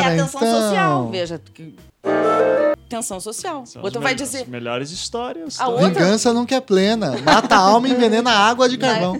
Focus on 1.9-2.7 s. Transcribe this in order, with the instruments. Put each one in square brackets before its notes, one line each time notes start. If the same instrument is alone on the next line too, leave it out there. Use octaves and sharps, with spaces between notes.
[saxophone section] A#2 F3 A3 D#4 [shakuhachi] G4
[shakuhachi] A4
C5
[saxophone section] A3 D#4 [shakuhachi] D5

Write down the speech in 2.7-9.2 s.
tensão social. São O outro as vai dizer, melhores histórias. A tá? outra- Vingança nunca é plena. Mata a alma e envenena a água de na, carvão.